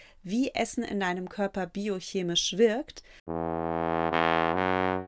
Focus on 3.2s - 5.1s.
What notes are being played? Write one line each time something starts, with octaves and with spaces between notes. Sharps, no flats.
E2
E2
F#2